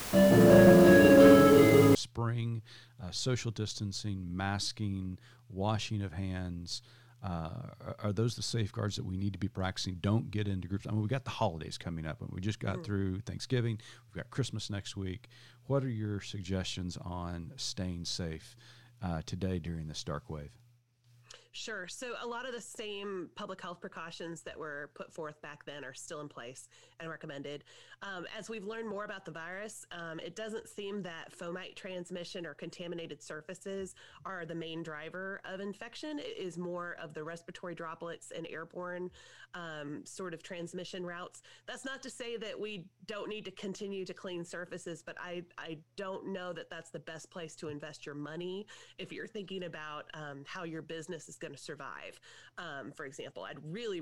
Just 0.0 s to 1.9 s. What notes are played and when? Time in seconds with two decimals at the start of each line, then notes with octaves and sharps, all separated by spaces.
0.13 C2 D5
0.31 A#2 F3 A3
0.48 C2 C#5
0.66 A#2 F3 A3
0.84 G2 C#5
1.02 D#3 G#3 C#4
1.19 G2 A4
1.37 D#3 G#3 C#4
1.53 A2 G#4
1.72 E3 G#3 C#4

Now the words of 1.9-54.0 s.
spring? Uh, social distancing, masking, washing of hands. Uh, are, are, those the safeguards that we need to be practicing? Don't get into groups. I mean, we got the holidays coming up, and we just got mm. through Thanksgiving. We've got Christmas next week. What are your suggestions on staying safe uh, today during this dark wave? Sure. So a lot of the same public health precautions that were put forth back then are still in place and recommended. Um, as we've learned more about the virus, um, it doesn't seem that fomite transmission or contaminated surfaces are the main driver of infection. It is more of the respiratory droplets and airborne um, sort of transmission routes. That's not to say that we don't need to continue to clean surfaces, but I, I don't know that that's the best place to invest your money if you're thinking about um, how your business is going to survive. Um, for example, I'd really